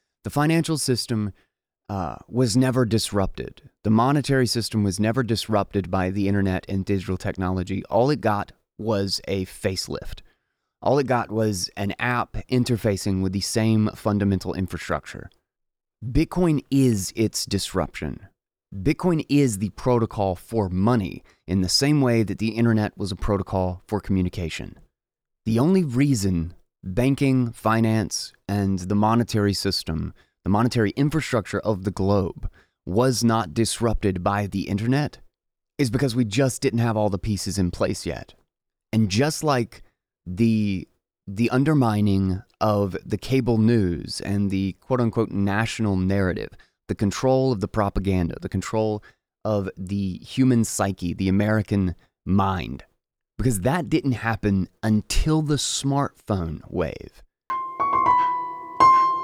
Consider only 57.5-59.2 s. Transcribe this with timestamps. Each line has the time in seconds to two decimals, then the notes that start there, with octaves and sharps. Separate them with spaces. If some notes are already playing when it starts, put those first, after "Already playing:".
Already playing: C6
57.80 C#6
57.93 C6
58.06 B5
58.80 C6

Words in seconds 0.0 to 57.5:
the financial system uh, was never disrupted. The monetary system was never disrupted by the internet and digital technology. All it got was a facelift. All it got was an app interfacing with the same fundamental infrastructure. Bitcoin is its disruption. Bitcoin is the protocol for money in the same way that the internet was a protocol for communication. The only reason banking, finance, and the monetary system, the monetary infrastructure of the globe, was not disrupted by the internet is because we just didn't have all the pieces in place yet. And just like the the undermining of the cable news and the quote unquote national narrative, the control of the propaganda, the control of the human psyche, the American mind, because that didn't happen until the smartphone wave.